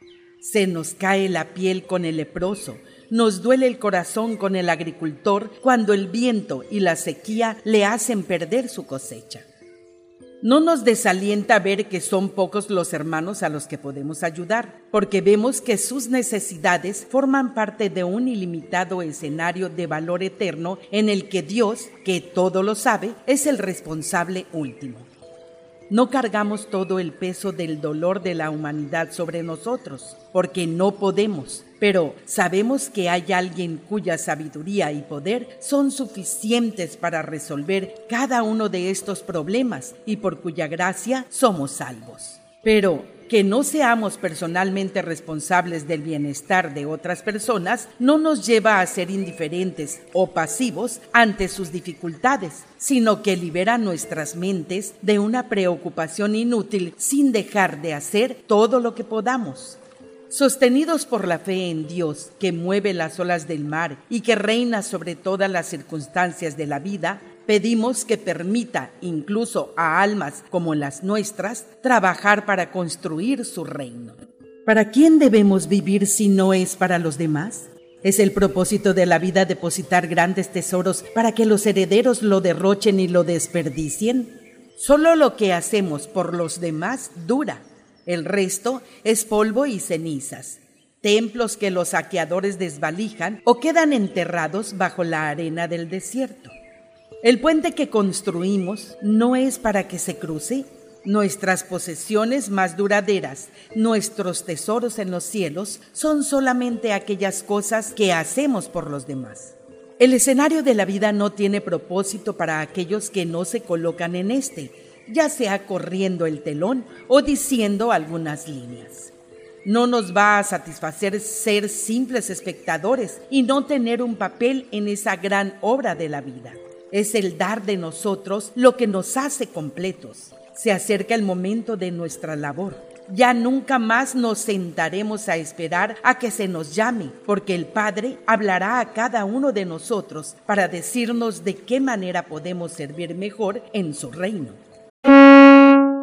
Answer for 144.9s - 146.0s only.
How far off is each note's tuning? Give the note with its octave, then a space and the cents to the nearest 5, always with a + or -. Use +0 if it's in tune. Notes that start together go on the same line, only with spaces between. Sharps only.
C#4 -5